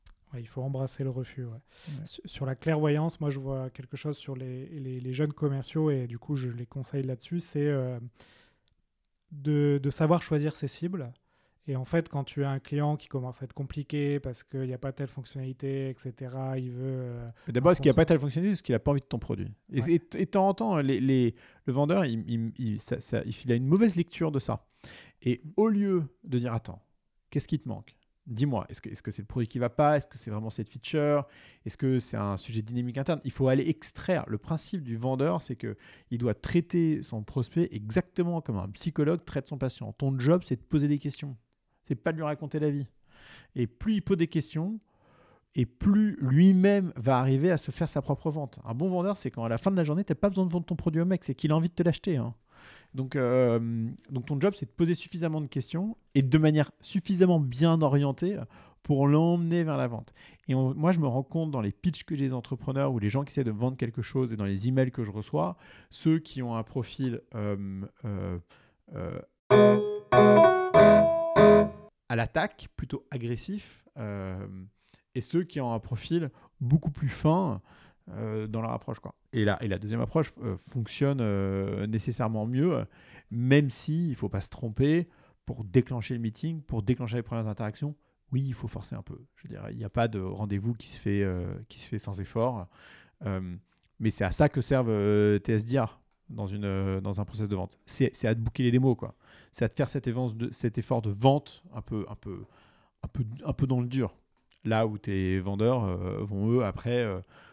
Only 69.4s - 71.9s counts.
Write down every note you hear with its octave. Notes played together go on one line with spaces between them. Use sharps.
B2 G#3 G#4
B2 G#3 F#4
E4
F#4
E2 C#3 E3 G#3 E4
E2 C#3 E3 G#3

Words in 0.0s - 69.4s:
il faut embrasser le refus. Sur la clairvoyance, moi je vois quelque chose sur les, les, les jeunes commerciaux et du coup je les conseille là-dessus, c'est de, savoir choisir ses cibles. Et en fait, quand tu as un client qui commence à être compliqué parce qu'il n'y a pas telle fonctionnalité, etc., il veut. Euh, d'abord, est-ce qu'il n'y a pas telle fonctionnalité c'est qu'il n'a pas envie de ton produit? Et, de temps en temps, les, le vendeur, il, il, il, a une mauvaise lecture de ça. Et au lieu de dire Attends, qu'est-ce qui te manque? Dis-moi, est-ce que c'est -ce le produit qui va pas? Est-ce que c'est vraiment cette feature? Est-ce que c'est un sujet dynamique interne? Il faut aller extraire. Le principe du vendeur, c'est qu'il doit traiter son prospect exactement comme un psychologue traite son patient. Ton job, c'est de poser des questions. C'est pas de lui raconter la vie. Et plus il pose des questions, et plus lui-même va arriver à se faire sa propre vente. Un bon vendeur, c'est quand à la fin de la journée, tu n'as pas besoin de vendre ton produit au mec, c'est qu'il a envie de te l'acheter. Hein. Donc, euh, donc ton job, c'est de poser suffisamment de questions et de manière suffisamment bien orientée pour l'emmener vers la vente. Et moi, je me rends compte dans les pitchs que j'ai des entrepreneurs ou les gens qui essaient de vendre quelque chose et dans les emails que je reçois, ceux qui ont un profil euh, euh,